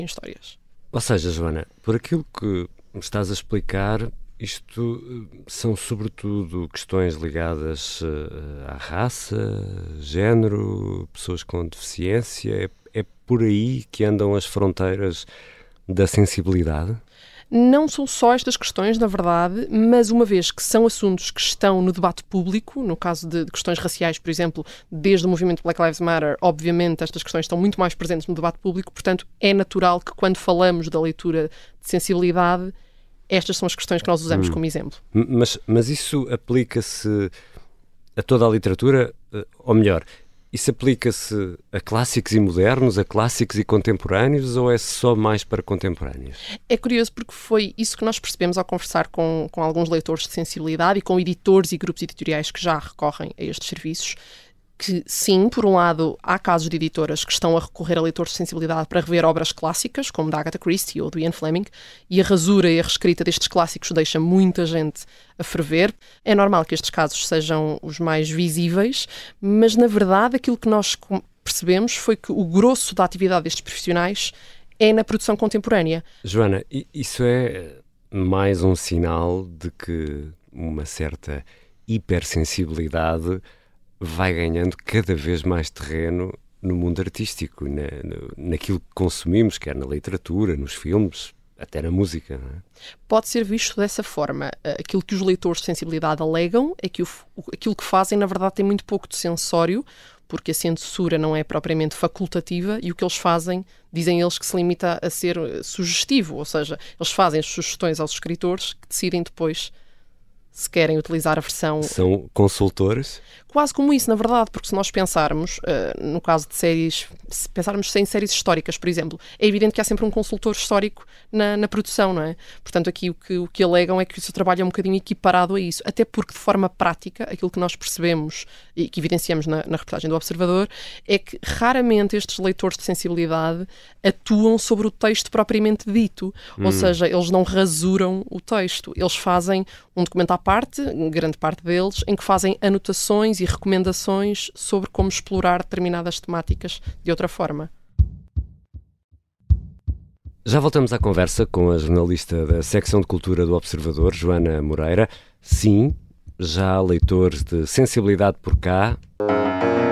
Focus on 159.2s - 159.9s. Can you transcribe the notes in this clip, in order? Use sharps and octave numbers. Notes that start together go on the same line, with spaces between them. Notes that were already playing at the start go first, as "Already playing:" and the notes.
Already playing: G#2
F#2
F#2
F#2 A#2
B2